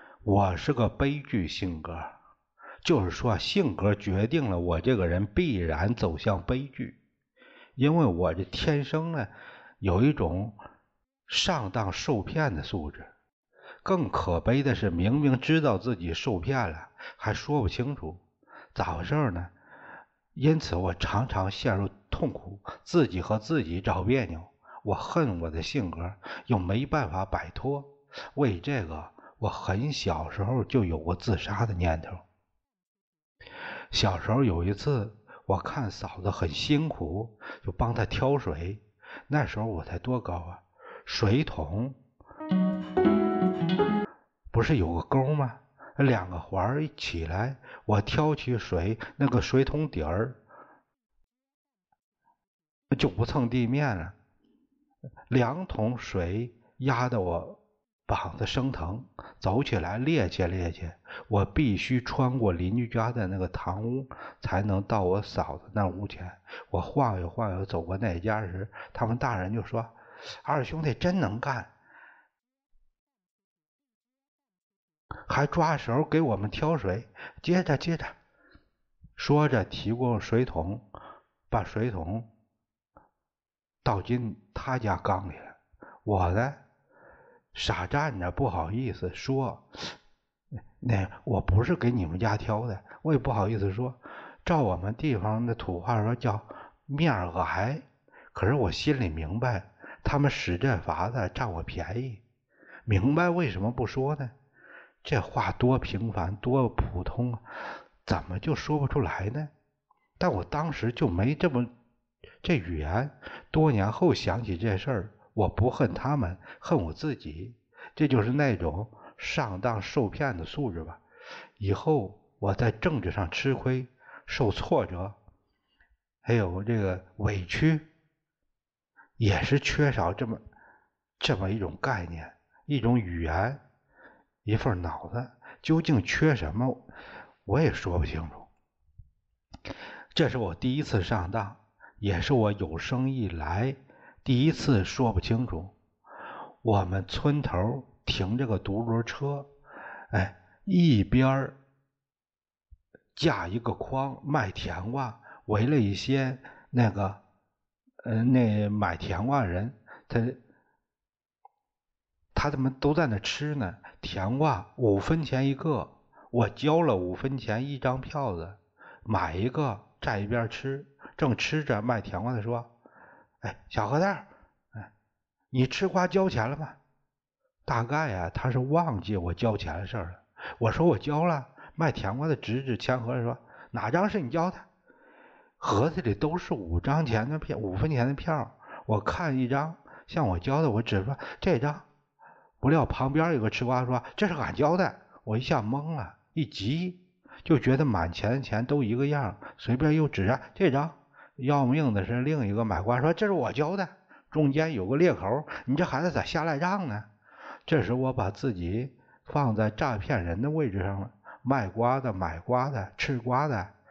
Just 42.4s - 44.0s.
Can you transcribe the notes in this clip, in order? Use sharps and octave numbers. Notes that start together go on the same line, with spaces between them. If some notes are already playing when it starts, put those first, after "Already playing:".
Already playing: D#4
F#3
F#4
G#3 E4
F#3
E3
F#3
C#4 G#4
G#3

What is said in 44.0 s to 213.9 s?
不是有个钩吗？两个环一起来，我挑起水，那个水桶底儿就不蹭地面了。两桶水压得我膀子生疼，走起来趔趄趔趄。我必须穿过邻居家的那个堂屋，才能到我嫂子那屋前。我晃悠晃悠走过那家时，他们大人就说：“二兄弟真能干。”还抓手给我们挑水，接着接着，说着提过水桶，把水桶倒进他家缸里了。我呢，傻站着，不好意思说：“那我不是给你们家挑的。”我也不好意思说，照我们地方的土话说叫面儿可是我心里明白，他们使这法子占我便宜。明白为什么不说呢？这话多平凡，多普通啊，怎么就说不出来呢？但我当时就没这么这语言。多年后想起这事儿，我不恨他们，恨我自己。这就是那种上当受骗的素质吧。以后我在政治上吃亏、受挫折，还有这个委屈，也是缺少这么这么一种概念，一种语言。一份脑子究竟缺什么，我也说不清楚。这是我第一次上当，也是我有生以来第一次说不清楚。我们村头停着个独轮车，哎，一边架一个筐卖甜瓜，围了一些那个，呃，那买甜瓜人，他。他怎么都在那吃呢，甜瓜五分钱一个，我交了五分钱一张票子，买一个站一边吃。正吃着，卖甜瓜的说：“哎，小核桃，哎，你吃瓜交钱了吗？”大概呀，他是忘记我交钱的事了。我说我交了。卖甜瓜的指指钱盒说：“哪张是你交的？”盒子里都是五张钱的票，五分钱的票。我看一张像我交的，我只说这张。不料旁边有个吃瓜说：“这是俺交的。”我一下懵了，一急就觉得满钱的钱都一个样，随便又指着这张。要命的是另一个买瓜说：“这是我交的。”中间有个裂口，你这孩子咋瞎赖账呢？这时我把自己放在诈骗人的位置上了，卖瓜的、买瓜的、吃瓜的，